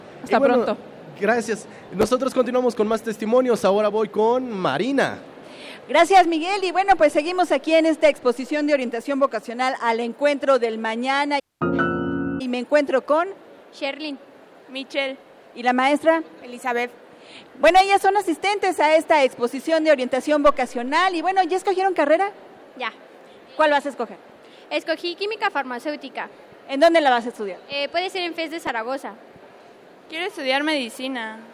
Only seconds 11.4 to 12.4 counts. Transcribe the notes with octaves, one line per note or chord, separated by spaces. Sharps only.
F2 C#3 F3 A#3 C#4 D#6 F6
E6 F#6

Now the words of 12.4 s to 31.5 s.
y me encuentro con Sherlyn, Michelle y la maestra Elizabeth. Bueno, ellas son asistentes a esta exposición de orientación vocacional y bueno, ¿ya escogieron carrera? Ya. ¿Cuál vas a escoger? Escogí química farmacéutica. ¿En dónde la vas a estudiar? Eh, puede ser en FES de Zaragoza. Quiero estudiar medicina.